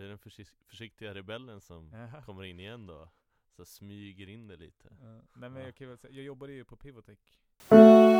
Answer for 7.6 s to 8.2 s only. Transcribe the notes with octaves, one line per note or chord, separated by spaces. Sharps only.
A3 F#4